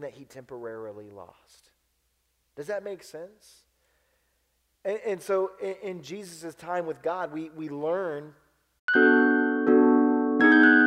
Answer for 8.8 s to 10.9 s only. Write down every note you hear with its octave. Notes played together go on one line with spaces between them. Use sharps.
F#6
B3 D4 F#4 A4 G6
B3 D4 F#4 A4
B3 D#4 G#4 G#6
G6
F#6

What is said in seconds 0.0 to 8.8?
that he temporarily lost. Does that make sense? And, and so in, in Jesus' time with God, we, we learn